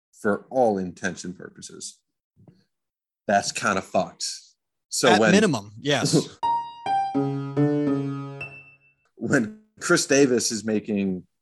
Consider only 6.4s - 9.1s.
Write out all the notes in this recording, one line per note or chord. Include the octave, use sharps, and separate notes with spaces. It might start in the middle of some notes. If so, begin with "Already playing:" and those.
A#5
G5
C#3
D3
C#3
E7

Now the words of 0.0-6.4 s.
for all intents and purposes. That's kind of fucked. So At when minimum, yes.